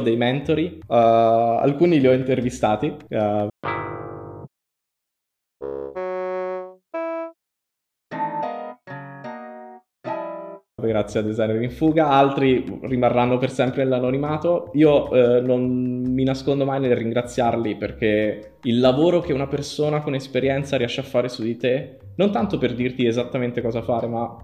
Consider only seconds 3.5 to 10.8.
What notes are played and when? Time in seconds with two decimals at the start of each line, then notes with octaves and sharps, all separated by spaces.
3.64 G1 A#2 D#3 E4
5.61 C#2
5.96 F#3
6.94 E4
8.11 D#3 E3 A3 C4 D4 D#4
8.42 G#3 B3 A#4 D#5 F5
8.87 C#3 F#3
9.24 A#3 F#4 D#5
10.04 F3 G3 E4 D#5 E5 G#5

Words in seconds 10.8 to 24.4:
grazie a Designer in Fuga, altri rimarranno per sempre nell'anonimato. Io uh, non mi nascondo mai nel ringraziarli perché il lavoro che una persona con esperienza riesce a fare su di te, non tanto per dirti esattamente cosa fare, ma